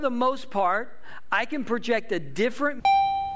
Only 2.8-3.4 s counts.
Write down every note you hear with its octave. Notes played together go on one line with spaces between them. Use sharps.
G5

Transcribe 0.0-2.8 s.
the most part. I can project a different